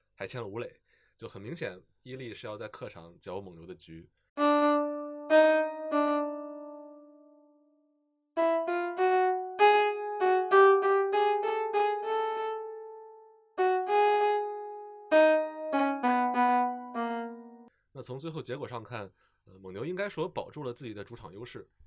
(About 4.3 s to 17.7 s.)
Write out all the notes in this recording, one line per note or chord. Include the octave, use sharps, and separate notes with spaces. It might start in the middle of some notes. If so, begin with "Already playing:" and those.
D4
D#4
D4
E4
F4
F#4
G#4
F#4
G4
G4
G#4
A4
G#4
A4
F#4
G#4
D#4
C#4
B3
B3
A#3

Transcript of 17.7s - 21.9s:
那从最后结果上看，呃，蒙牛应该说保住了自己的主场优势。